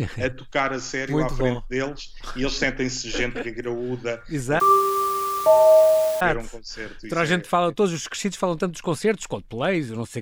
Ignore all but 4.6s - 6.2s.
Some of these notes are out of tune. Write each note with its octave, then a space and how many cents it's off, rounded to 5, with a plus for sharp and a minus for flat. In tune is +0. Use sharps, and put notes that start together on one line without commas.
G4 +0 D6 +0
D#5 +25 A5 +15